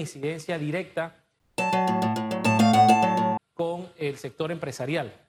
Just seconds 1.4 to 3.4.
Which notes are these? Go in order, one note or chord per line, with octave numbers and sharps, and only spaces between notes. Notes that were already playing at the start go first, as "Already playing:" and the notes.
F#3 A5
F#3
A2
A2
A2
F#3
A2 A5
A3 F5
A2 F#5
A2 A5
F#3
A2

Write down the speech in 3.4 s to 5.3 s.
con el sector empresarial,